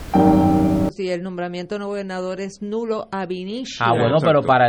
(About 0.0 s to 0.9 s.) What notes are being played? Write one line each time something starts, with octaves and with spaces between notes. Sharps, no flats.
G#1 F#2 D#3 G3 G5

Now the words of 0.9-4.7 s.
si el nombramiento de gobernador es nulo ab initio. Ah, bueno, Exacto. pero para